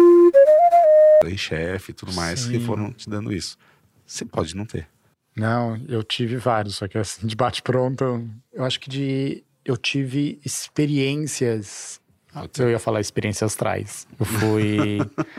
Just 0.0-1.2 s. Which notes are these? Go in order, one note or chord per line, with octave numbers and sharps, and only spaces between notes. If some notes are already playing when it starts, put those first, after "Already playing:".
Already playing: F4
C#5
D#5
F5
F5
D#5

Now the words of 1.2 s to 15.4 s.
chefe e tudo mais Sim. que foram te dando isso. Você pode não ter. Não, eu tive vários, só que assim, de bate-pronto, eu acho que de. Eu tive experiências. Eu ia falar experiências astrais. Eu fui.